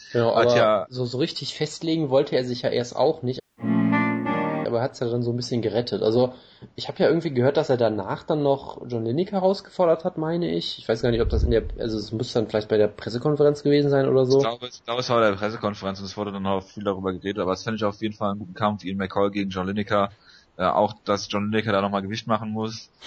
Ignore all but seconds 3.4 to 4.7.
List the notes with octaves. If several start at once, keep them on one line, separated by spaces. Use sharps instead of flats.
A#2 F3 A3 C#4
D4
D#3 G3 A#3 C#4 D4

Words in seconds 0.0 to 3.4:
Genau, Hat aber ja- so, so richtig festlegen wollte er sich ja erst auch nicht,